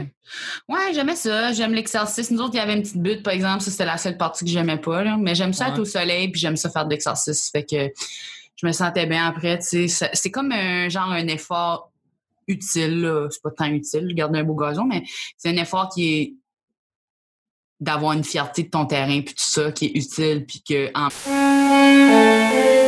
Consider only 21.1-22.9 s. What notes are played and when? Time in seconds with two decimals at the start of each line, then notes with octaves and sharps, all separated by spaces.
21.26 C#4
21.69 C#4
22.10 A3
22.52 C4